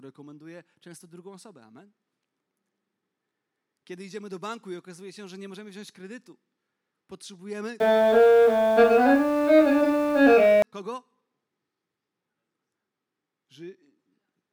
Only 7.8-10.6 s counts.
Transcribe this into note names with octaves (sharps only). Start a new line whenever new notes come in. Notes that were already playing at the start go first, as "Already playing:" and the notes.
Already playing: A3
A#3
A3
A#3
A3
A#3
B3
C#4
D4
D#4
D4
C#4
D4
D4
C#4
A#3
G#3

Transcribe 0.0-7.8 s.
rekomenduje często drugą osobę. Amen? Kiedy idziemy do banku i okazuje się, że nie możemy wziąć kredytu, potrzebujemy